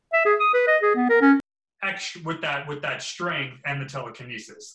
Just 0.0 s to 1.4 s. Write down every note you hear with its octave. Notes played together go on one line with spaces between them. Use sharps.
E5
G#4
D#6
B4
D#5
G#4
B3
A#4
C#4